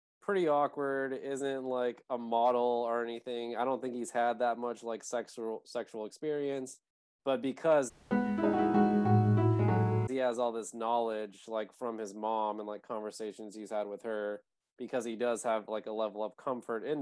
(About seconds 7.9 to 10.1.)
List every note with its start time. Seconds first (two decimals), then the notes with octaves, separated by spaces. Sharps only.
8.11 G#3 B3
8.38 E4
8.42 D#4 G#4
8.53 F#4
8.58 E4
8.74 G#3 F#4
9.05 A2 F#4
9.37 E4 F#4
9.59 G#3
9.68 F#3 A4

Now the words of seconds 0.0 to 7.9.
pretty awkward, isn't like a model or anything. I don't think he's had that much like sexual sexual experience, but because